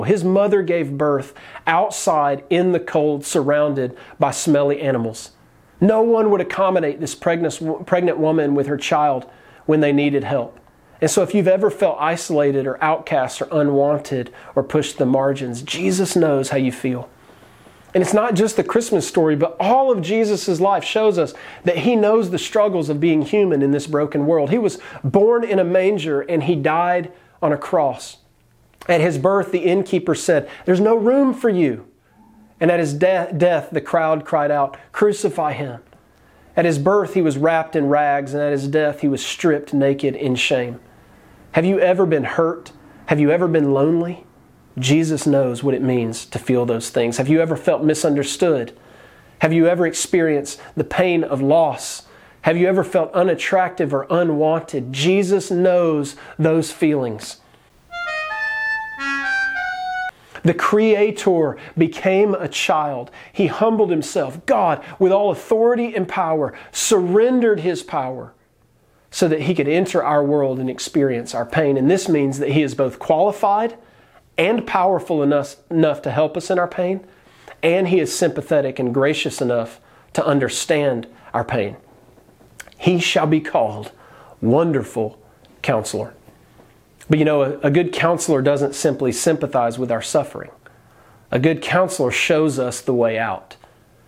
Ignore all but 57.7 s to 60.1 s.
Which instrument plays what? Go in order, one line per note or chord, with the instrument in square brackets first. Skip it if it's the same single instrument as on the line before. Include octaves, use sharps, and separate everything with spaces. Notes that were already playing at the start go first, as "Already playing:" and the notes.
[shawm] F5
D#5
A5
C#4
G5
F#5